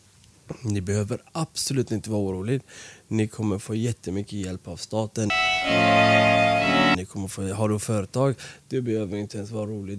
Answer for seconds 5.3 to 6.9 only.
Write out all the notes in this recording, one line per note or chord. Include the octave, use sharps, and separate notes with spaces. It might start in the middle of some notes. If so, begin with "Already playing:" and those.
Already playing: E5 F#5
A2 F3 A3 C#4 D#5 F5
D3 F#3 A#3 C#4 E5 F#5